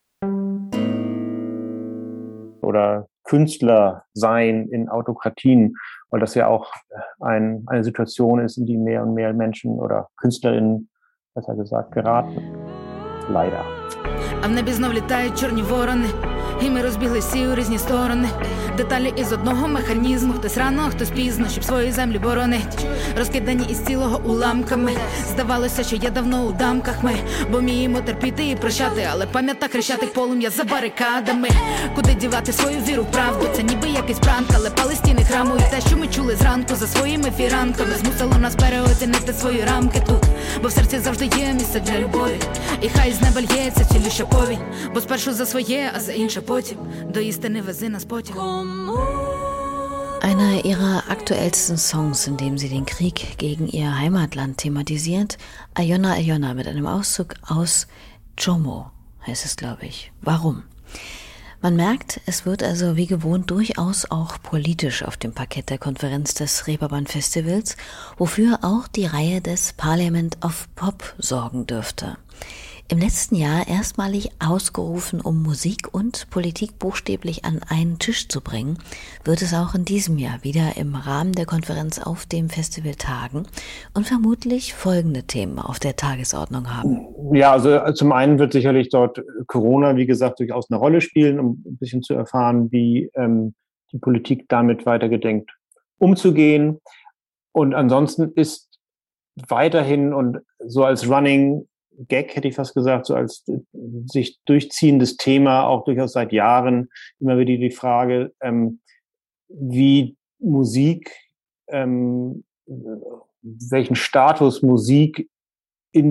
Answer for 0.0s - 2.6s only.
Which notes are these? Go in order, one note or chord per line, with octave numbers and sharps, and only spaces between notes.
G3
A2 B3 D#4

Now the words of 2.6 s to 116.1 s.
oder Künstler sein in Autokratien, weil das ja auch ein, eine Situation ist, in die mehr und mehr Menschen oder KünstlerInnen, besser gesagt, geraten. Leider. А в небі знов літають чорні ворони. І ми розбіглись всі у різні сторони. Деталі із одного механізму. Хтось рано, хтось пізно, щоб свої землі боронить. Розкидані із цілого уламками. Здавалося, що я давно у дамках ми, бо вміємо терпіти і прощати, але пам'ята хрещатих полум'я за барикадами. Куди дівати свою віру в правду? Це ніби якийсь пранк, але палестіни храму і те, що ми чули зранку за своїми фіранками, змусило нас переоцінити свої рамки тут, бо в серці завжди є місце для любові. І хай з неба лється цілюща повінь, бо спершу за своє, а за інше потім до істини вези нас потяг. Einer ihrer aktuellsten Songs, in dem sie den Krieg gegen ihr Heimatland thematisiert, Ayona Ayona mit einem Auszug aus Jomo, heißt es, glaube ich. Warum? Man merkt, es wird also wie gewohnt durchaus auch politisch auf dem Parkett der Konferenz des Reeperbahn Festivals, wofür auch die Reihe des Parliament of Pop sorgen dürfte. Im letzten Jahr erstmalig ausgerufen, um Musik und Politik buchstäblich an einen Tisch zu bringen, wird es auch in diesem Jahr wieder im Rahmen der Konferenz auf dem Festival tagen und vermutlich folgende Themen auf der Tagesordnung haben. Ja, also zum einen wird sicherlich dort Corona, wie gesagt, durchaus eine Rolle spielen, um ein bisschen zu erfahren, wie ähm, die Politik damit weiter gedenkt umzugehen. Und ansonsten ist weiterhin und so als Running Gag, hätte ich fast gesagt, so als äh, sich durchziehendes Thema, auch durchaus seit Jahren, immer wieder die Frage, ähm, wie Musik, ähm, welchen Status Musik in